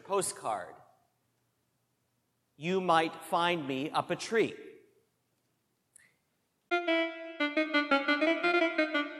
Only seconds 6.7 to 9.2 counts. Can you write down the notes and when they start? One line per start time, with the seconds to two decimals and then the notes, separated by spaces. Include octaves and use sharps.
6.71 F4
6.87 E4
7.40 D4
7.56 D#4
7.74 D4
7.91 C#4
8.08 D4
8.21 D#4
8.26 E4
8.43 F4
8.53 F4
8.61 E4
8.78 D#4
8.94 D4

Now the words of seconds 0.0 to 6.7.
postcard, you might find me up a tree.